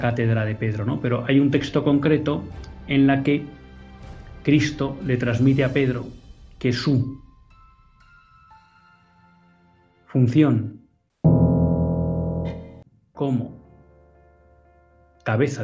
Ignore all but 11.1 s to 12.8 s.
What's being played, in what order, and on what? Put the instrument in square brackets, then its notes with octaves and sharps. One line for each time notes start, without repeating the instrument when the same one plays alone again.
[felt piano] E1 F2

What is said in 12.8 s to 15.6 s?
como cabeza